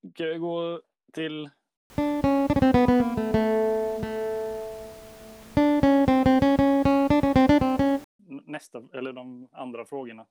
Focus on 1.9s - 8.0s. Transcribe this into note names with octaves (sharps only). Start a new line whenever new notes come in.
D4
C#4
D4
C#4
C4
B3
B3
A#3
A3
A3
A3
D4
C#4
C4
C4
C#4
C#4
C#4
D4
C#4
C4
D4
C4
C#4